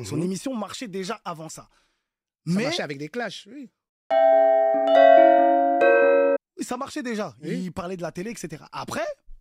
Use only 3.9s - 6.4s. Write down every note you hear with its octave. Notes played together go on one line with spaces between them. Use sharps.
C#4 E5 G5
G#4
G#4
C#4
E5
C#4 C#5 F5
E4
C#4
E4
F4 A#4 C#5
C#4